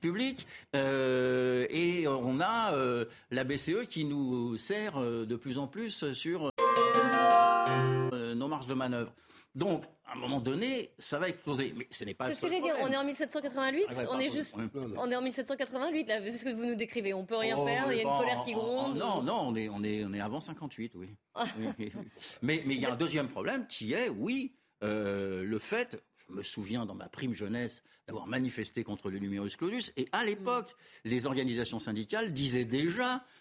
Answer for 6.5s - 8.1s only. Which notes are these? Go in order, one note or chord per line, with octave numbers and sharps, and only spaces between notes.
A#3 C5
A#3
A#3 C4
F4
G3
C3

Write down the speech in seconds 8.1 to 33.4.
nos marges de manœuvre. Donc, à un moment donné, ça va exploser. Mais ce n'est pas le ce que seul j'ai dit, on problème. est en 1788, Ah ouais, on est juste, Ouais. Non, non. on est en 1788 là, vu ce que vous nous décrivez, on peut rien Oh, faire, il y a une bon, colère qui en- en- gronde. non, non, on est, on est, on est avant 58, oui. Ah. Oui, mais mais il y a un deuxième problème qui est, oui, euh, le fait, je me souviens dans ma prime jeunesse d'avoir manifesté contre le numerus clausus, et à l'époque, les organisations syndicales disaient déjà